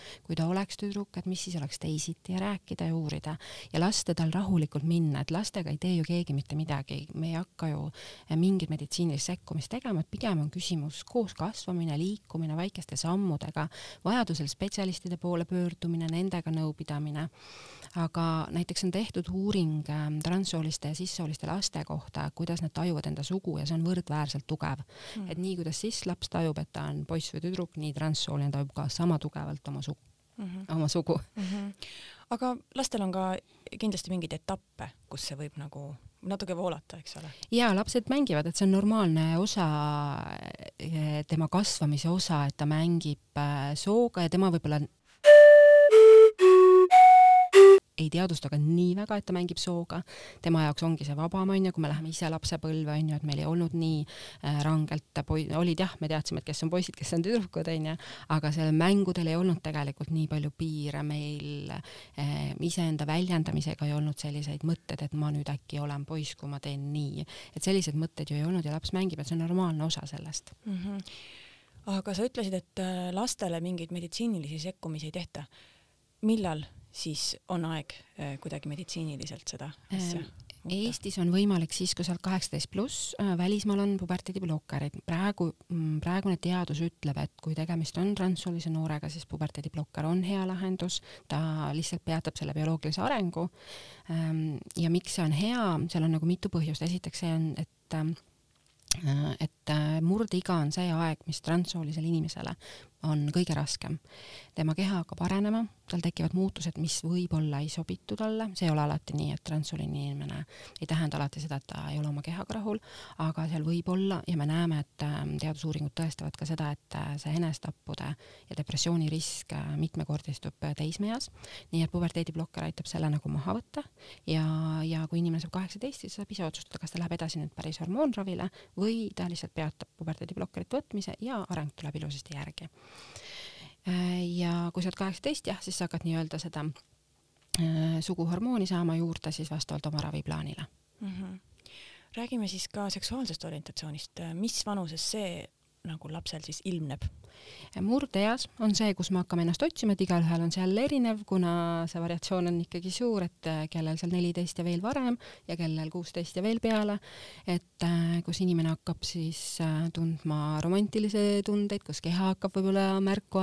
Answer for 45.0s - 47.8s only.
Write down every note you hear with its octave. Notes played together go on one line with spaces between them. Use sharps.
D5
A4
F#4
F#5
G4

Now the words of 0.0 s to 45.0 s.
kui ta oleks tüdruk, et mis siis oleks teisiti ja rääkida ja uurida ja lasta tal rahulikult minna, et lastega ei tee ju keegi mitte midagi, me ei hakka ju mingit meditsiinilist sekkumist tegema, et pigem on küsimus koos kasvamine, liikumine väikeste sammudega, vajadusel spetsialistide poole pöördumine, nendega nõu nõupidamine. aga näiteks on tehtud uuring ähm, transsooliste ja sissooliste laste kohta, kuidas nad tajuvad enda sugu ja see on võrdväärselt tugev mm.. et nii, kuidas sisslaps tajub, et ta on poiss või tüdruk, nii transsooline tajub ka sama tugevalt oma sugu mm, -hmm. oma sugu mm. -hmm. aga lastel on ka kindlasti mingeid etappe, kus see võib nagu natuke voolata, eks ole. ja lapsed mängivad, et see on normaalne osa, eh, tema kasvamise osa, et ta mängib äh, sooga ja tema võib-olla